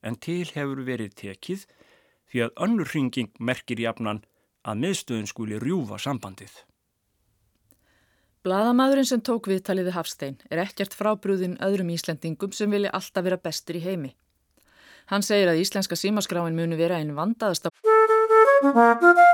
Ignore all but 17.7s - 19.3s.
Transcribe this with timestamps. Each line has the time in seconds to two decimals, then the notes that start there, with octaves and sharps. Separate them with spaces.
17.85 A4
18.08 A4
18.28 A4
18.46 C#5
18.62 C#4
18.74 A#3
19.01 F4
19.16 F5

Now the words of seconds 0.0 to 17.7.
en til hefur verið tekið því að önnur ringing merkir jafnan að miðstöðun skuli rjúfa sambandið. Blaðamadurinn sem tók viðtaliði Hafstein er ekkert frábrúðin öðrum Íslendingum sem vilja alltaf vera bestur í heimi. Hann segir að íslenska símaskráin muni vera einn vandaðasta